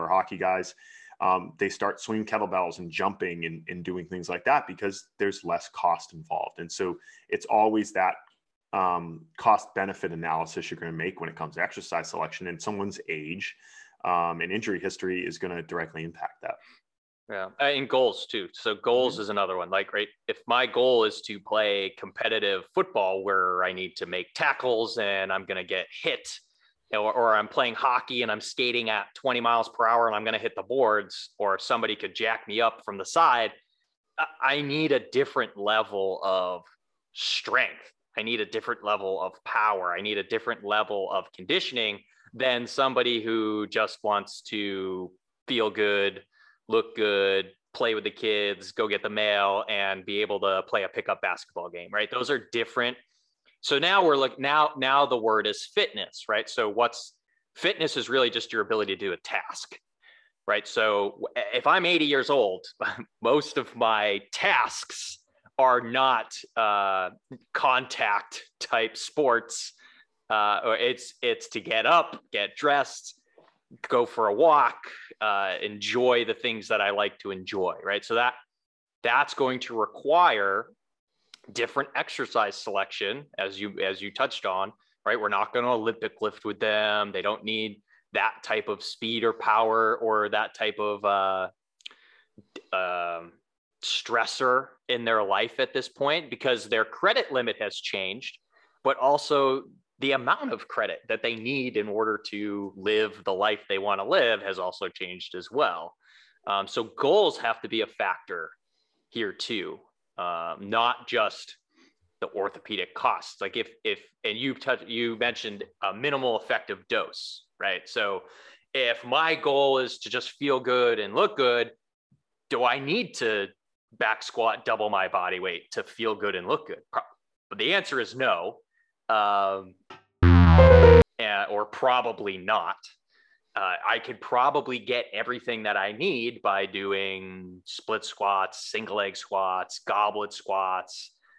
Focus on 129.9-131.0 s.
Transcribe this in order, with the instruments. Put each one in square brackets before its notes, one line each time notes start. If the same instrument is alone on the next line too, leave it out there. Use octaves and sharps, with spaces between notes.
[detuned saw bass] F2
E2
[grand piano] C5
[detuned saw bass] E2 [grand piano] B4
[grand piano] A#4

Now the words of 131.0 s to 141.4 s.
and, or probably not. Uh, I could probably get everything that I need by doing split squats, single leg squats, goblet squats,